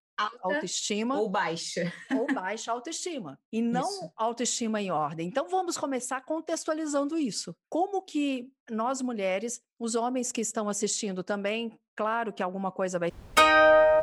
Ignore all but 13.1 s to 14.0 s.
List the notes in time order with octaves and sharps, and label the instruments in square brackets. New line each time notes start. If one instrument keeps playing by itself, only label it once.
[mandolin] D#4 A#4 D#5 G5